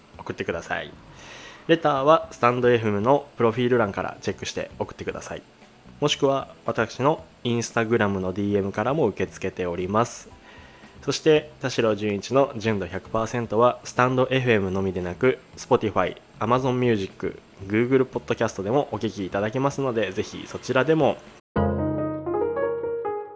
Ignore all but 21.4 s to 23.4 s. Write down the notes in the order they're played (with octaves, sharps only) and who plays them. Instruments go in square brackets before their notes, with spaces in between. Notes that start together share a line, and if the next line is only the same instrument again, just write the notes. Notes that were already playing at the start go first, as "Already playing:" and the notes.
[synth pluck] F2 C#3 G#3 [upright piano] A#4
[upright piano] D#4
D#4
F4
G#4
A#4
C#5
A#4
A#4
G#4